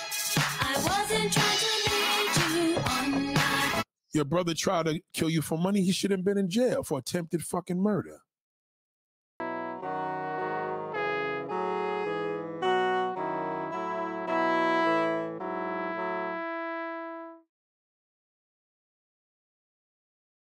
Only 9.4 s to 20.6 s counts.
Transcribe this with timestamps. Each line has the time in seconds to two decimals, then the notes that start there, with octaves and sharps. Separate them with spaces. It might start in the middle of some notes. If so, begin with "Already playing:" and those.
Already playing: B2 F#3 E4
9.82 F#2 D#3 F#3 F#4
10.38 G#2 D#3 F#3
10.93 F#2 C#3 E3 G#4
11.49 A2 F#3 G#4
12.04 G#2 E3
12.61 B2 F#3 F#4
13.16 F#2 D#3 F#3 E4
13.71 A2 F#3 E4
14.27 B2 F#3 E4
14.83 A2 E3
15.38 G#2 F#3 E4
15.95 A2 F#3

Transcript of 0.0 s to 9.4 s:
I wasn't trying to lead you on Your brother tried to kill you for money. He should have been in jail for attempted fucking murder.